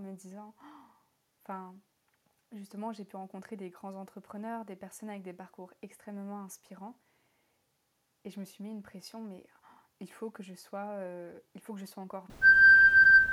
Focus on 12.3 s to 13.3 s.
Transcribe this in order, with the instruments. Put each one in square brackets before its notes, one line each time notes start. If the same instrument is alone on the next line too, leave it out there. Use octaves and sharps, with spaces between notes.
[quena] G6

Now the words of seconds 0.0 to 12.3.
me disant, enfin, justement, j'ai pu rencontrer des grands entrepreneurs, des personnes avec des parcours extrêmement inspirants. Et je me suis mis une pression, mais il faut que je sois, euh, il faut que je sois encore